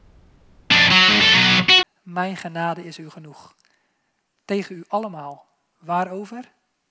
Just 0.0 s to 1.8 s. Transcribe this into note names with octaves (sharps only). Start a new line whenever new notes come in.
F2 D4
F#3
G#2
F#2 A4
B1 F#3
F#4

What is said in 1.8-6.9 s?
mijn genade is u genoeg? Tegen u allemaal. Waarover?